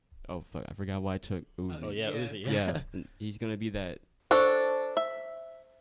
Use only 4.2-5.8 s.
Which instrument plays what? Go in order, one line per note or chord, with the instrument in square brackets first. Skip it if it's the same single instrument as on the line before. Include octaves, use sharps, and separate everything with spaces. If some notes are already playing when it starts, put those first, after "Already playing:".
[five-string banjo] D4 A4 [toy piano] C5 C#6
[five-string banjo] E5